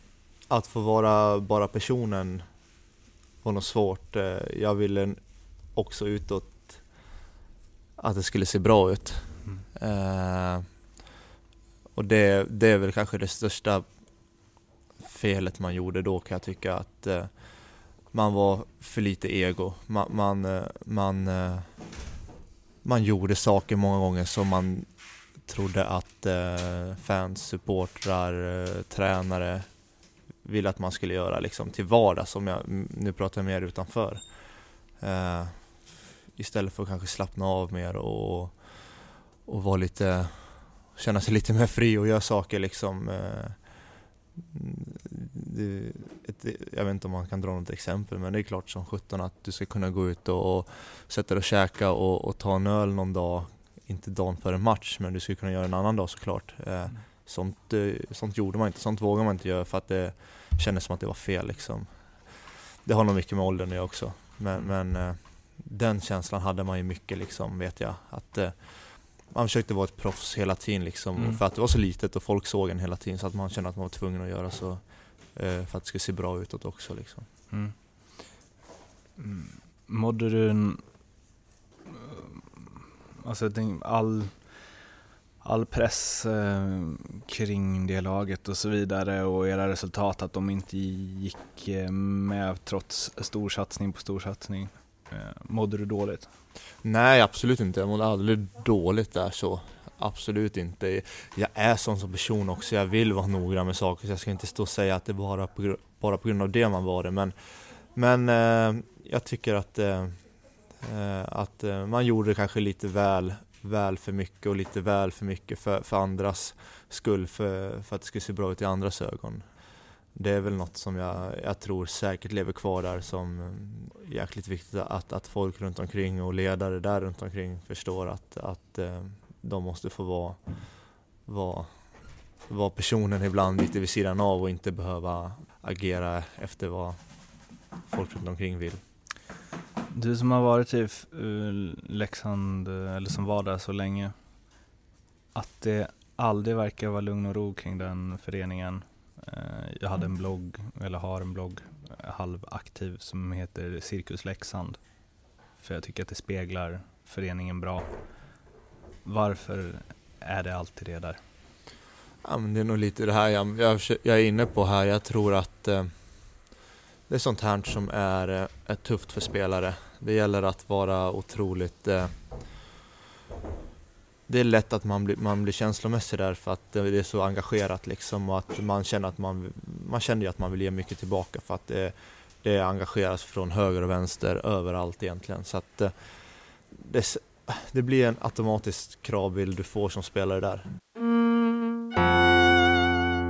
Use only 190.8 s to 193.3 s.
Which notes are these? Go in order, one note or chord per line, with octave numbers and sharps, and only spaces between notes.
A#3
F2 F#5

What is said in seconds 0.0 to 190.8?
att få vara bara personen var nog svårt. Eh, jag ville också utåt att det skulle se bra ut. Mm. Eh, och det, det är väl kanske det största felet man gjorde då kan jag tycka att eh, man var för lite ego. Man, man, eh, man, eh, man gjorde saker många gånger som man trodde att fans, supportrar, tränare ville att man skulle göra liksom till vardags, som jag nu pratar mer utanför. Istället för att kanske slappna av mer och, och vara lite, känna sig lite mer fri och göra saker liksom eh, det, ett, jag vet inte om man kan dra något exempel men det är klart som sjutton att du ska kunna gå ut och, och sätta dig och käka och, och, ta en öl någon dag, inte dagen före match men du skulle kunna göra en annan dag såklart. Eh, mm. sånt, eh, sånt gjorde man inte, sånt vågade man inte göra för att det kändes som att det var fel liksom. Det har nog mycket med åldern att göra också men, men eh, den känslan hade man ju mycket liksom vet jag. Att man försökte vara ett proffs hela tiden liksom, mm. för att det var så litet och folk såg en hela tiden så att man kände att man var tvungen att göra så eh, för att det skulle se bra utåt också. Liksom. Mm. Mm. Mådde du en, alltså all, all press eh, kring det laget och så vidare och era resultat att de inte gick eh, med trots stor satsning på stor satsning. Eh, Eh, mådde du dåligt? Nej, absolut inte. Jag mådde aldrig dåligt där så. Absolut inte. Jag är sån som person också. Jag vill vara noggrann med saker. Så jag ska inte stå och säga att det bara på, bara på grund av det man var det. Men, men eh, jag tycker att, eh, eh att eh, man gjorde kanske lite väl, väl för mycket och lite väl för mycket för, för andras skull. För, för att det skulle se bra ut i andras ögon det är väl något som jag, jag tror säkert lever kvar där som eh, jäkligt viktigt att, att folk runt omkring och ledare där runt omkring förstår att, att eh, de måste få vara, vara, vara personen ibland lite vid sidan av och inte behöva agera efter vad folk runt omkring vill. Du som har varit i eh, Leksand, eller som var där så länge, att det aldrig verkar vara lugn och ro kring den föreningen. Eh, jag hade en blogg, eller har en blogg, eh, halvaktiv, som heter Cirkus Leksand. För jag tycker att det speglar föreningen bra. Varför är det alltid det där? Ja, men det är nog lite det här jag, jag, jag är inne på här. Jag tror att eh, det är sånt här som är, eh, är tufft för spelare. Det gäller att vara otroligt... Eh, det är lätt att man blir, man blir känslomässig där för att det är så engagerat liksom och att man känner att man, man känner att man vill ge mycket tillbaka för att det, det engageras från höger och vänster överallt egentligen. Så att eh, det, det blir en automatisk kravbild du får som spelare där.